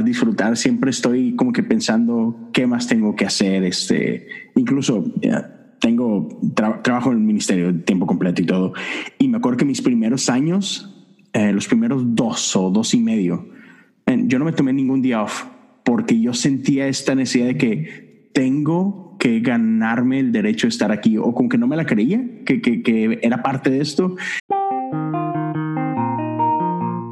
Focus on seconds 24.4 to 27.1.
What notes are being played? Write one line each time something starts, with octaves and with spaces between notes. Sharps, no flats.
G4
C4
D#3
F4
D#3
D#3
C4
A#2
D#4
A#4
F3
A#2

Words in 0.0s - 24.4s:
disfrutar. Siempre estoy como que pensando qué más tengo que hacer. Este, incluso tengo trabajo en el ministerio de tiempo completo y todo. Y me acuerdo que mis primeros años, eh, los primeros dos o dos y medio, yo no me tomé ningún día off porque yo sentía esta necesidad de que tengo que ganarme el derecho de estar aquí o como que no me la creía, que, que, que, era parte de esto